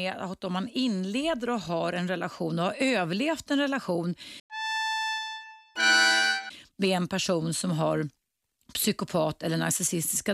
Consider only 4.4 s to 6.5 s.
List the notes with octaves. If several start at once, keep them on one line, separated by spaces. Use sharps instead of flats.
A5
A3 E4 G5 F#6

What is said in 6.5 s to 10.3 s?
med en person som har psykopat eller narcissistiska